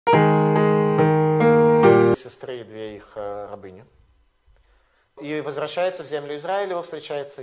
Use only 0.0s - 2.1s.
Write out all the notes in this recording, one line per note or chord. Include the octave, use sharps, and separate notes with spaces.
A#4
D#3 G#3 G#4
G#3
D#3
A#3
A#2 G3 G4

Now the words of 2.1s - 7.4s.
сестры и две их рабыни, и возвращается в землю Израиля, его встречается